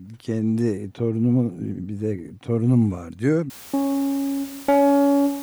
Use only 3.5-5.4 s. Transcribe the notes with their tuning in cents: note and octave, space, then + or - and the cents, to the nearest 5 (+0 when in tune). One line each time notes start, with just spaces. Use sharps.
C#4 -5
C#4 +25